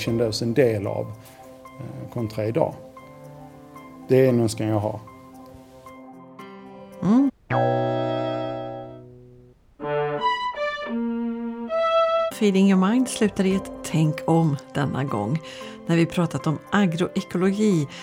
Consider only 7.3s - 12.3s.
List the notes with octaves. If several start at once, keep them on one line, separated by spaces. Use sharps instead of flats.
B2 D#4 C#5 E5 G5 G#6
D3
B5
D5
A#3
E5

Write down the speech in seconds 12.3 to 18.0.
Feeding your mind slutar i ett tänk om denna gång när vi pratat om agroekologi